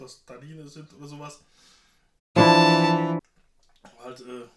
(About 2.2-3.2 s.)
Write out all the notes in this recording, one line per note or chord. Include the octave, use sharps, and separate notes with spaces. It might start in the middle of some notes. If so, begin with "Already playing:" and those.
E3 F3 D4 E4 A5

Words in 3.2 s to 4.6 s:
Halt äh,